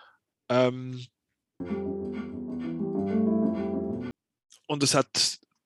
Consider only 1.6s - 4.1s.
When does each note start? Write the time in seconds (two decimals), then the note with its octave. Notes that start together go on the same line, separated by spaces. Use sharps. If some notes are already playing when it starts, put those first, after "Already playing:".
Already playing: F2
1.70 G3
1.85 F2
2.00 E2
2.16 G3
2.32 E2
2.48 E2
2.63 E3
2.79 G3
2.95 G2
3.10 A3
3.26 E4
3.42 F2
3.57 G3
3.73 F2
3.89 B2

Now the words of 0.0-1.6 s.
Ähm,